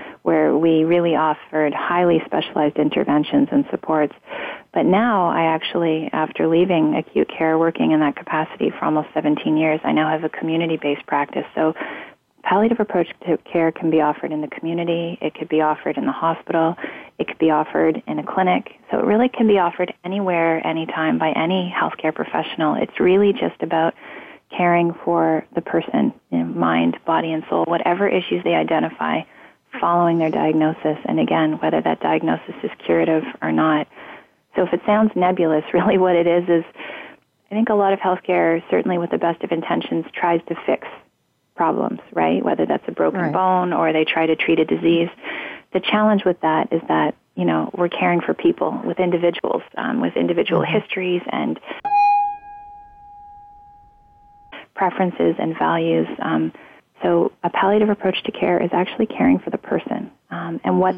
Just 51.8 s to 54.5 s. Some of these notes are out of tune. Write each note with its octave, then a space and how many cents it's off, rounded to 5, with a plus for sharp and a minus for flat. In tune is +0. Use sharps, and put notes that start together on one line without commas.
G#5 -25